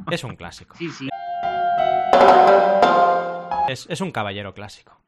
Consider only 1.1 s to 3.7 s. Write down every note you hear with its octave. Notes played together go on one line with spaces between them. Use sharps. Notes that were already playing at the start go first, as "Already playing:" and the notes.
Already playing: F5 G5
F5 G5
E5 F#5
F#3 F5 G5
G3
F#3
G3
F3
G#5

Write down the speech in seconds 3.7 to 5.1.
Es, es un caballero clásico.